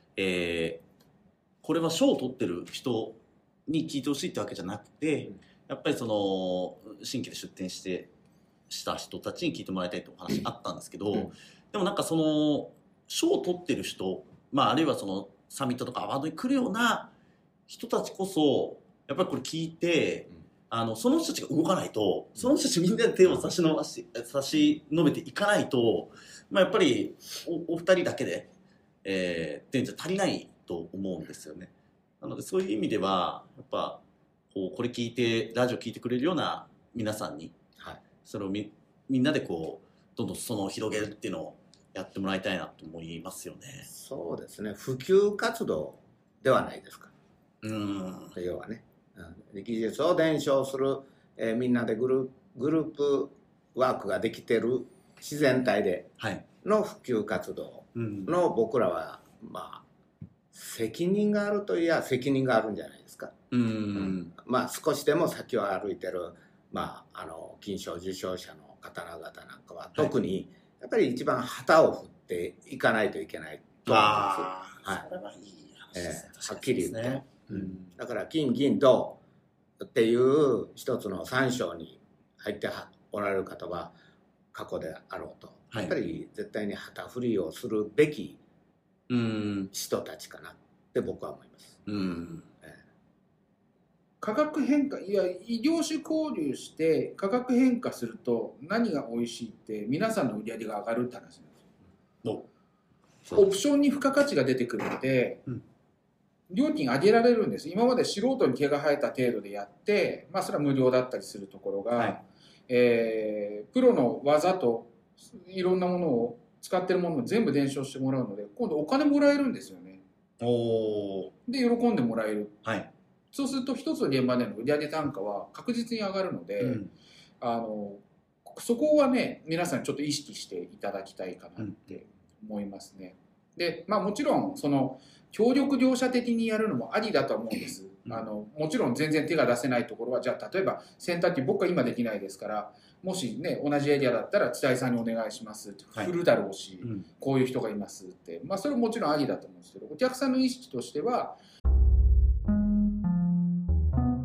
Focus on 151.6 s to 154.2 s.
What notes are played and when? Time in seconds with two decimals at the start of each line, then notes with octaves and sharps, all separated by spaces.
151.65 G1 C2
152.45 F1 G#3
153.04 F3
153.69 D#2
153.93 C3 B3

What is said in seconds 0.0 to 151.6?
えーこれは賞を取ってる人に聞いてほしいってわけじゃなくて、うん。やっぱりその新規で出店してした人たちに聞いてもらいたいってお話あったんですけど、うん。でもなんかその賞を取ってる人、まあ、あるいはそのサミットとかアワードに来るような人たちこそやっぱりこれ聞いて、うん。あのその人たちが動かないとその人たちみんなで手を差し伸ばし差し伸べていかないと、まあ、やっぱりおお二人だけで、えー、っていうんじゃ足りないと思うんですよね。なのでそういう意味ではやっぱこうこれ聞いてラジオ聞いてくれるような皆さんに、はいそれをみみんなでこうど。んど。ん裾野を広げるっていうのをやってもらいたいなと思いますよね。そうですね普及活動ではないですかうん要はね、うん、技術を伝承する、えーみんなでグルグループワークができてる自然体ではい。の普及活動うんの僕らはまあ責任があるといや責任があるんじゃないですか、うん。まあ少しでも先を歩いてる、まあ、あの金賞受賞者の方々なんかは特にやっぱり一番旗を振っていかないといけないと思うんです。はい。それはいい話ですね。えーはっきり言ってね。うん。だから金銀銅っていう一つの三賞に入ってはおられる方は過去であろうと、はい。やっぱり絶対に旗振りをするべきうん。人たちかなって僕は思います。うん。価格変化いや異業種交流して価格変化すると何が美味しいって皆さんの売り上げが上がるって話なんですよ。お。オプションに付加価値が出てくるので、うん料金上げられるんです。今まで素人に毛が生えた程度でやって、まあ、それは無料だったりするところが、はい。えープロの技といろんなものを使ってるものを全部伝承してもらうので今度お金もらえるんですよねおーで喜んでもらえるはい。そうすると一つの現場での売上単価は確実に上がるので、うんあのそこはね皆さんちょっと意識していただきたいかなって思いますね。でまあもちろんその協力業者的にやるのもありだとは思うんです。うん。あのもちろん全然手が出せないところはじゃあ例えば洗濯機僕は今できないですからもしね同じエリアだったら伝えさんにお願いしますってはい。振るだろうし、うん。こういう人がいますって、まあ、それももちろんありだと思うんですけどお客さんの意識としては、